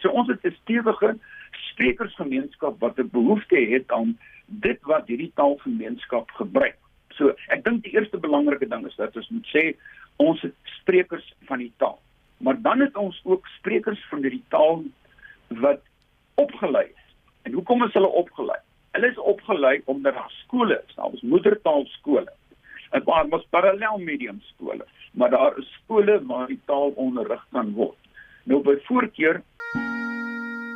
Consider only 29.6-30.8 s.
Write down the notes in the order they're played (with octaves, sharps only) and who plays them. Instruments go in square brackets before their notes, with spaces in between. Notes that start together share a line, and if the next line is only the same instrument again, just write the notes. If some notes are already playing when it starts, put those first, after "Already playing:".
Already playing: [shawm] A#4
[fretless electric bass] A#3 C#4